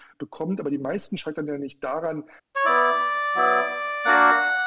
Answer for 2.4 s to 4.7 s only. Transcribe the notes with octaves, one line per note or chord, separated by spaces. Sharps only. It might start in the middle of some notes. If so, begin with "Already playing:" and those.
C#5
B3 E4 D5
F#3 B3 E4
A#3 D4 F#4 F#5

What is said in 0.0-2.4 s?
bekommt. Aber die meisten scheitern ja nicht daran,